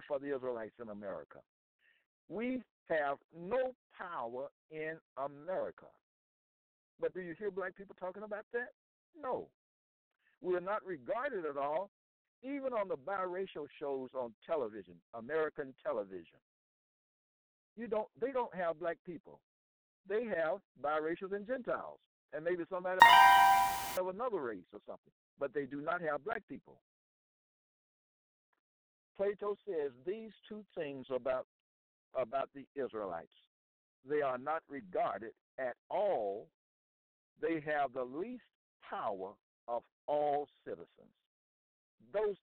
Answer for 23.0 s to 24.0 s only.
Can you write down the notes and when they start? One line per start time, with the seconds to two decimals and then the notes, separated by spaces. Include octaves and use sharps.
23.02 A#5
23.06 F5
23.09 B5
23.13 G5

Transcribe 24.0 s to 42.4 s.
of another race or something. But they do not have black people. Plato says these two things about about the Israelites. They are not regarded at all. They have the least power of all citizens. Those